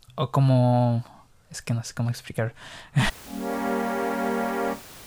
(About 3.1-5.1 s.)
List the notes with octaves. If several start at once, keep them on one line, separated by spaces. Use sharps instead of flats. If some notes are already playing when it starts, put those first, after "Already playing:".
G3 A#3 C#4